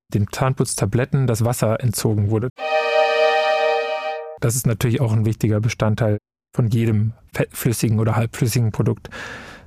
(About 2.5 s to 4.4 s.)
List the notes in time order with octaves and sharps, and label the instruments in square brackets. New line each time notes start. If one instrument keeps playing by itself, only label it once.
[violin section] A#4 D5 D#5 G5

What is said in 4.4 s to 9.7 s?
Das ist natürlich auch ein wichtiger Bestandteil von jedem flüssigen oder halbflüssigen Produkt.